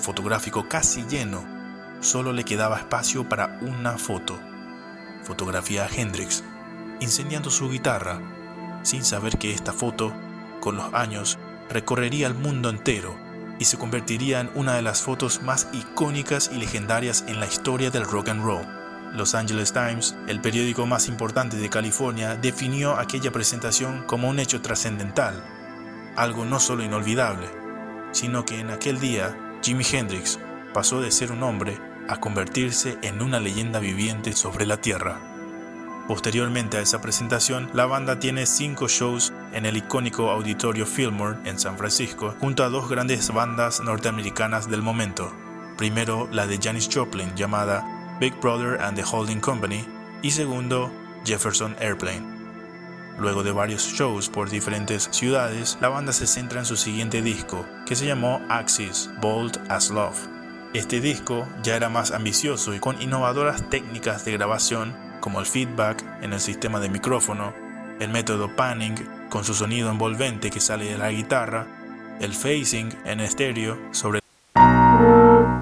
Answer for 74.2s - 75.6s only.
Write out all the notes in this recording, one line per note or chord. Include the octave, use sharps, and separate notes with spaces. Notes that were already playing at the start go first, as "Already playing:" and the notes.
B1 A#5
A#3 A4 A#4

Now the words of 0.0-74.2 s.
fotográfico casi lleno, solo le quedaba espacio para una foto. Fotografía a Hendrix, incendiando su guitarra, sin saber que esta foto, con los años, recorrería el mundo entero y se convertiría en una de las fotos más icónicas y legendarias en la historia del rock and roll. Los Angeles Times, el periódico más importante de California, definió aquella presentación como un hecho trascendental, algo no solo inolvidable, sino que en aquel día Jimi Hendrix pasó de ser un hombre a convertirse en una leyenda viviente sobre la Tierra. Posteriormente a esa presentación, la banda tiene cinco shows en el icónico Auditorio Fillmore en San Francisco, junto a dos grandes bandas norteamericanas del momento. Primero, la de Janis Joplin llamada Big Brother and the Holding Company, y segundo, Jefferson Airplane. Luego de varios shows por diferentes ciudades, la banda se centra en su siguiente disco, que se llamó Axis, Bold as Love. Este disco ya era más ambicioso y con innovadoras técnicas de grabación como el feedback en el sistema de micrófono, el método panning con su sonido envolvente que sale de la guitarra, el phasing en estéreo sobre